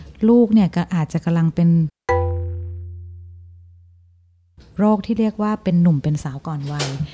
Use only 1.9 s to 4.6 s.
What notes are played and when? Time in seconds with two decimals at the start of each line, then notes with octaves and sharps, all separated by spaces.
2.09 F2 B4 G5 B5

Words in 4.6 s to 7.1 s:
โรคที่เรียกว่าเป็นหนุ่มเป็นสาวก่อนวัย